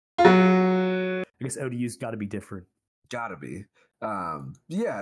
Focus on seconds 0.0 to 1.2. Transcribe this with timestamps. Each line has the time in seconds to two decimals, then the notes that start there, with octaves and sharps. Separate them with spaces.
0.18 F4
0.25 F#3 F#4